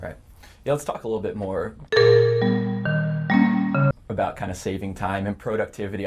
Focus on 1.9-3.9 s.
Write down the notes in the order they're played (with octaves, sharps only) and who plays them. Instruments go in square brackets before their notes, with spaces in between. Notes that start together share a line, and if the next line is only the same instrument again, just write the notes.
[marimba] A4
A#2 G#4 A#4
G3 B3
D#3
G3 A#3 C#4
C#3